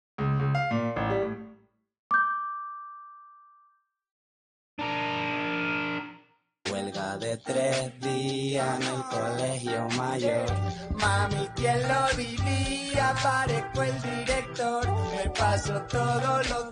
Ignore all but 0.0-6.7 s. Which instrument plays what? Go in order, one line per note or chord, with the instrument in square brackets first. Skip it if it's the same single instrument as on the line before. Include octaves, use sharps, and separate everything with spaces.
[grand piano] C#2
C#2
F5
A#2
A1
G3
A2
[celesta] D6 G6
[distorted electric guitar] D4 A#4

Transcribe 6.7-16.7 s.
huelga de tres días en el colegio mayor. Mami, ¿quién lo diría? Parezco el director. Me paso todos los